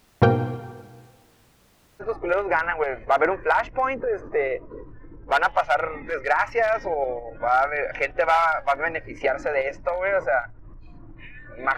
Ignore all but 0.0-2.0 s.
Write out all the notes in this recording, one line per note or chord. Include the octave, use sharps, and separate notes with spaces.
G#2 B2 A#3 A#4 G5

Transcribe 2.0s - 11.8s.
estos culeros ganan, güey? ¿Va a haber un flashpoint? Este, ¿Van a pasar desgracias o va a haber, gente va, va a beneficiarse de esto, güey? O sea, más